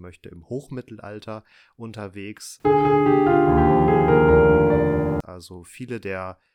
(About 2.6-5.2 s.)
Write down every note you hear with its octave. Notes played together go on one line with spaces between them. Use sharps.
D3 G#4
D3 G#4
D3 G4
D3 F4
D#2
G4
F3
D3 G#4
D#2 A#4
F1 A#4
D3
D5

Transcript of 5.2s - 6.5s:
Also viele der